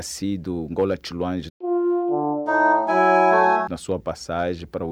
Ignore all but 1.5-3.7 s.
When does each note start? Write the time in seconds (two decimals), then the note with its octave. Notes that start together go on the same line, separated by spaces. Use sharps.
1.63 F4
2.10 D3
2.47 A2 D#4
2.88 F#3 E4 G#5
3.32 A3 G#5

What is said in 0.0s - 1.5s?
sido Ngola Chiluange